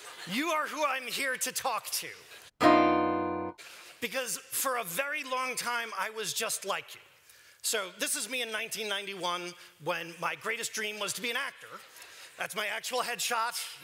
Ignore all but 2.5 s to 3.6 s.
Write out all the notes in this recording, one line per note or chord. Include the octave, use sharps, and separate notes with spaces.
F#2 B3 D4 D#4 F4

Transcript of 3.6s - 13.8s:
Because for a very long time, I was just like you. So this is me in 1991 when my greatest dream was to be an actor. That's my actual headshot.